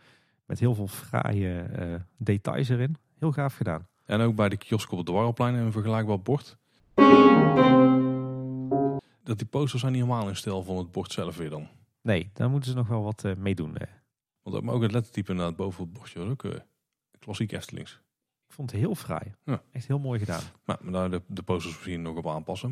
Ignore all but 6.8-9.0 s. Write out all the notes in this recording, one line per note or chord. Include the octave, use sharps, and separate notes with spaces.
G#3 C4 C#4
G#3 C4
G3 A#3
D#3
C#3
C3 C4
C#3